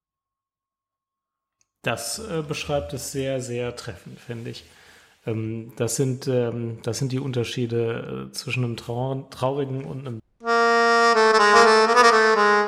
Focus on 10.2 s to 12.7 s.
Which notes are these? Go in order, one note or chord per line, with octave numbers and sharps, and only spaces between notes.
A#3
A3
A3
G#3
A#3
A3
A#3
B3
A#3
A3
G#3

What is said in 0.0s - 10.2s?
Das äh, beschreibt es sehr, sehr treffend, finde ich. Ähm, das, sind, ähm, das sind die Unterschiede äh, zwischen einem Trau traurigen und einem